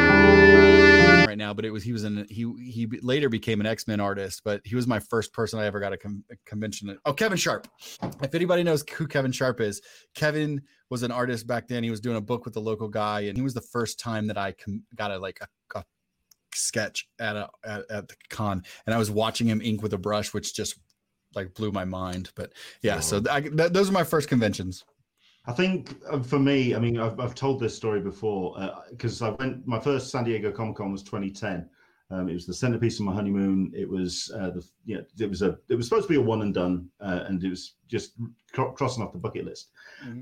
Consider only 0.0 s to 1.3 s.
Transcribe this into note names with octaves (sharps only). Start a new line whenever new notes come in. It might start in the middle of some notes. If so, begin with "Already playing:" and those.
Already playing: E2 C4 D4
G3
E4
F3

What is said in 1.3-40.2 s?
right now, but it was he was in he he later became an X Men artist, but he was my first person I ever got a, com- a convention. Oh, Kevin Sharpe. If anybody knows who Kevin Sharpe is, Kevin was an artist back then. He was doing a book with a local guy, and he was the first time that I com- got a like a, a sketch at a at, at, the con, and I was watching him ink with a brush, which just like blew my mind. But yeah, so I, th- those are my first conventions. I think uh, for me, I mean, I've, I've told this story before because uh, I went. My first San Diego Comic Con was 2010. Um, it was the centerpiece of my honeymoon. It was uh, the yeah, it was a it was supposed to be a one and done, uh, and it was just cr- crossing off the bucket list. Mm-hmm.